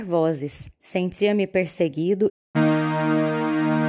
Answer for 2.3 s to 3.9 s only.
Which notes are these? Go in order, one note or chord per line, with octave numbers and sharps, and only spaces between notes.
D#3 A#3 D#4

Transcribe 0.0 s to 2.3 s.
vozes, sentia-me perseguido